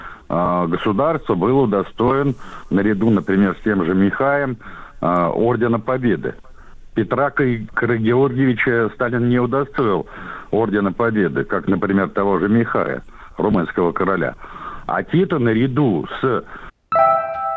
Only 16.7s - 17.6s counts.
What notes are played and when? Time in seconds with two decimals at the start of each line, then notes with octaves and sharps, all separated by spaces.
16.92 E6
16.95 E5
16.99 G5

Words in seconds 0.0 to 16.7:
государства был удостоен, наряду, например, с тем же Михаем, а, Ордена Победы. Петра Карагеоргиевича Сталин не удостоил Ордена Победы, как, например, того же Михая, румынского короля. А Тита наряду с